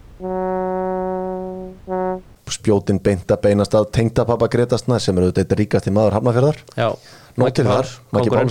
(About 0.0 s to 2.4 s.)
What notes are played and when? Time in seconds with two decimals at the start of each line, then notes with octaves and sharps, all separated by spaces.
0.21 F#3
1.88 F#3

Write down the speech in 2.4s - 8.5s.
spjótin beint að beinast að tengda pappa Gretasna sem er auðvitað eitt ríkasti maður hafnafjörðar. Já, Nótt til þar, kóngurinn.